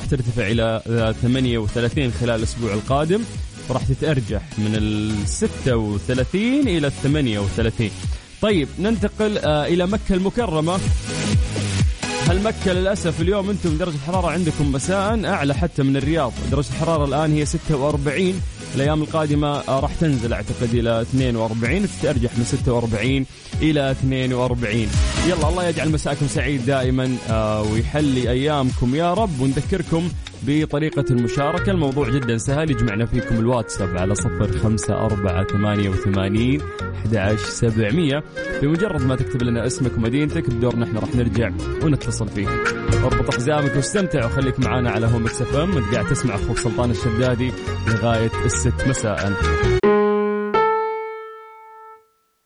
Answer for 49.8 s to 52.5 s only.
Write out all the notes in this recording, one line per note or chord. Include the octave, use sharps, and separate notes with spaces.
G#3
A4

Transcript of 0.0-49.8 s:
ترتفع إلى آه، 38 خلال الأسبوع القادم. وراح تتأرجح من ال 36 إلى ال 38 طيب ننتقل آه، إلى مكة المكرمة. هل مكة للأسف اليوم أنتم درجة الحرارة عندكم مساء أعلى حتى من الرياض. درجة الحرارة الآن هي 46 الأيام القادمة آه، راح تنزل أعتقد إلى 42 وتتأرجح من 46 إلى 42 يلا الله يجعل مساءكم سعيد دائما آه، ويحلي أيامكم. يا رب ونذكركم بطريقة المشاركة. الموضوع جدا سهل يجمعنا فيكم الواتساب على صفر خمسة أربعة ثمانية وثمانين سبعمية. بمجرد ما تكتب لنا اسمك ومدينتك بدورنا إحنا راح نرجع ونتصل فيك. اربط حزامك واستمتع وخليك معنا على Mix FM قاعد تسمع أخوك سلطان الشدادي لغاية الست مساء.